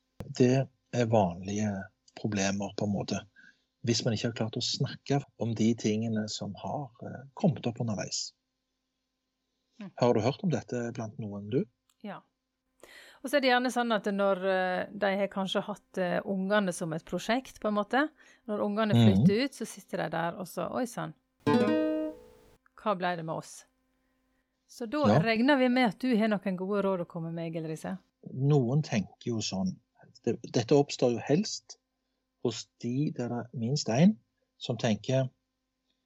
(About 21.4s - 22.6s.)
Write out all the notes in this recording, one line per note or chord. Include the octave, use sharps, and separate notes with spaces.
D3
B3
G#3
D#4